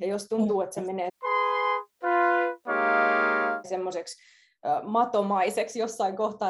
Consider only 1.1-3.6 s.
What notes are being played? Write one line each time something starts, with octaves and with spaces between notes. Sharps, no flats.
G#4 B4 G#5 C6
F4 B4
G#3 A#3 D#4 G4 C#5 F5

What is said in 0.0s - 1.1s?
ja jos tuntuu, että se menee